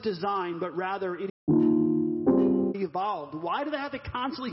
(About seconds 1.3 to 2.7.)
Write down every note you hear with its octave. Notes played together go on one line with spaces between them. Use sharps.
D#3 A#3 F4
G3 C4 F4 G#4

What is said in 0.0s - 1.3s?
designed, but rather it